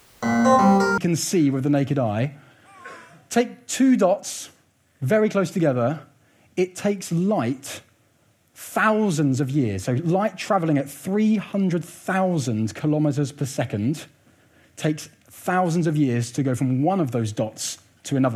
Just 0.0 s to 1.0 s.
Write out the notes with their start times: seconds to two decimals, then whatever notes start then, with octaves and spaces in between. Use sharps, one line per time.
0.23 A#2
0.45 C4
0.59 G3
0.80 A#4